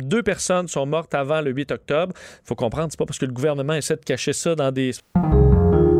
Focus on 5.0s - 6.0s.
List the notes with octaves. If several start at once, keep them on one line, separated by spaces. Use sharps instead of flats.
F3
D#3
C2 C3 G#4
F2 F3
D#2 D#3 F4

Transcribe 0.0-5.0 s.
Deux personnes sont mortes avant le 8 octobre. faut comprendre, c'est pas parce que le gouvernement essaie de cacher ça dans des c'est